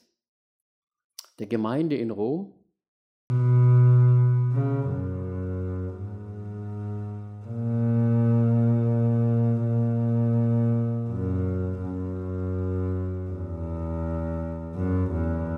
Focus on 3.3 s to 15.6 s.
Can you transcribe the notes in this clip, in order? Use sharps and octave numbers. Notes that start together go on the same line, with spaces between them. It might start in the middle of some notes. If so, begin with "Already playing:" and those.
Already playing: B2
C#3
F#2
G#2
A#2
A#2
F#2
F#2
E2
F#2
E2